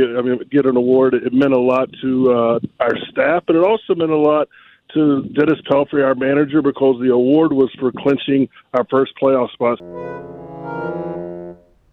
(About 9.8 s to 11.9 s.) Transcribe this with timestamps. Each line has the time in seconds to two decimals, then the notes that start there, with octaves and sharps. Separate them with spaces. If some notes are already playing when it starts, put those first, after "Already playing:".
Already playing: F2
9.93 C#3 B4
10.27 E3
10.63 F2 A#4